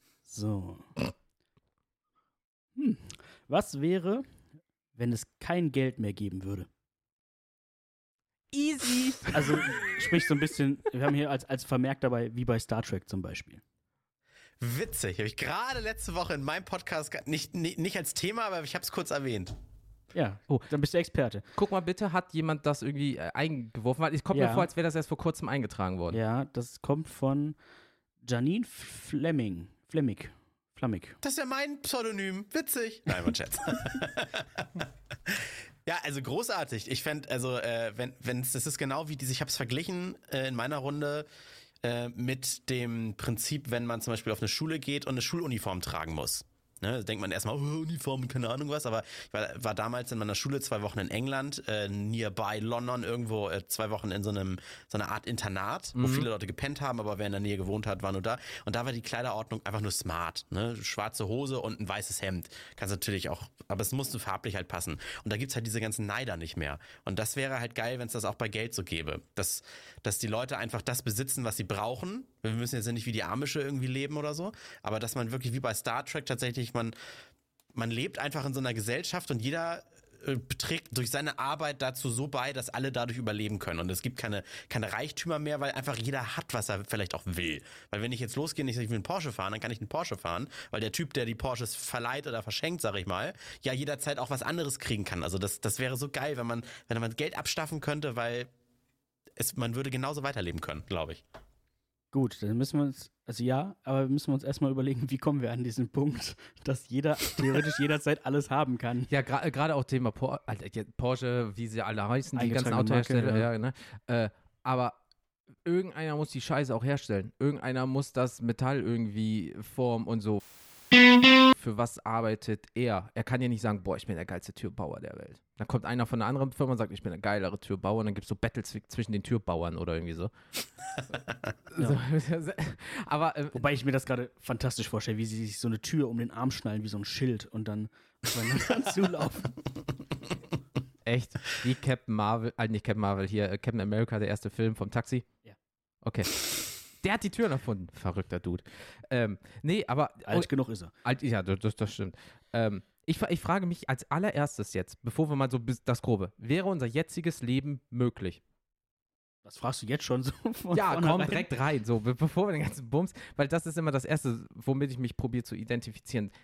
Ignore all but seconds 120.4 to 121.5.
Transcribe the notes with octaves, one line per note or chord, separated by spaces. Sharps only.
B3
C4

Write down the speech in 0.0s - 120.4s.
so. Hm. Was wäre, wenn es kein Geld mehr geben würde? Easy. Also, sprich so ein bisschen, wir haben hier als, als Vermerk dabei, wie bei Star Trek zum Beispiel. Witzig. Habe ich gerade letzte Woche in meinem Podcast, nicht, nicht, nicht als Thema, aber ich habe es kurz erwähnt. Ja, Oh. dann bist du Experte. Guck mal bitte, hat jemand das irgendwie äh, eingeworfen? Weil es kommt Ja. mir vor, als wäre das erst vor kurzem eingetragen worden. Ja, das kommt von Janine Fleming. Flemmig. Flammig. Das ist ja mein Pseudonym. Witzig. Nein, mein Schatz. ja, also großartig. Ich fände, also, äh, wenn, wenn's, das ist genau wie diese, ich habe es verglichen äh, in meiner Runde äh, mit dem Prinzip, wenn man zum Beispiel auf eine Schule geht und eine Schuluniform tragen muss. Ne, da denkt man erstmal, oh, Uniform, keine Ahnung was, aber ich war, war damals in meiner Schule zwei Wochen in England, äh, nearby London, irgendwo äh, zwei Wochen in so einem so einer Art Internat, wo viele Leute gepennt haben, aber wer in der Nähe gewohnt hat, war nur da. Und da war die Kleiderordnung einfach nur smart. Ne? Schwarze Hose und ein weißes Hemd. Kannst natürlich auch, aber es musste farblich halt passen. Und da gibt's halt diese ganzen Neider nicht mehr. Und das wäre halt geil, wenn es das auch bei Geld so gäbe. Dass, dass die Leute einfach das besitzen, was sie brauchen. Wir müssen jetzt ja nicht wie die Amische irgendwie leben oder so, aber dass man wirklich wie bei Star Trek tatsächlich, man, man lebt einfach in so einer Gesellschaft und jeder äh, trägt durch seine Arbeit dazu so bei, dass alle dadurch überleben können. Und es gibt keine, keine Reichtümer mehr, weil einfach jeder hat, was er vielleicht auch will. Weil wenn ich jetzt losgehe und ich sage, ich will einen Porsche fahren, dann kann ich einen Porsche fahren, weil der Typ, der die Porsches verleiht oder verschenkt, sag ich mal, ja jederzeit auch was anderes kriegen kann. Also das, das wäre so geil, wenn man, wenn man Geld abstaffen könnte, weil es, man würde genauso weiterleben können, glaube ich. Gut, dann müssen wir uns, also ja, aber müssen wir uns erstmal überlegen, wie kommen wir an diesen Punkt, dass jeder theoretisch jederzeit alles haben kann. Ja, gra- äh, gerade auch Thema Por Alter, Porsche, wie sie alle heißen, die ganzen Autohersteller, ja. ne? Äh, aber irgendeiner muss die Scheiße auch herstellen. Irgendeiner muss das Metall irgendwie formen und so.